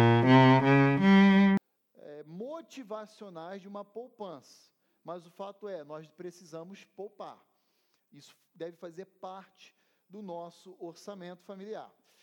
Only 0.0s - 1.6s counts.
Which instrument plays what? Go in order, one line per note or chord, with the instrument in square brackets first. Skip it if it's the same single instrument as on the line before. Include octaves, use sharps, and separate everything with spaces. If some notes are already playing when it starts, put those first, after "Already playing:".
Already playing: [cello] A#2
C3
C#3
G3